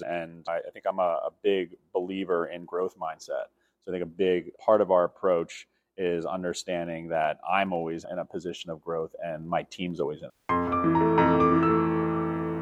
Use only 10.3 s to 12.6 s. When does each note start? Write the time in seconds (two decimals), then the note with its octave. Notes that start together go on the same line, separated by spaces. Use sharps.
10.49 F2 C6
10.67 F2
10.72 D6
10.84 E3
10.95 A#5
11.01 A3
11.18 F2 A#5
11.35 F2
11.40 D6
11.52 E3
11.63 E6
11.68 A3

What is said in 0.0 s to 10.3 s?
And I, I think I'm a, a big believer in growth mindset. So I think a big part of our approach is understanding that I'm always in a position of growth and my team's always in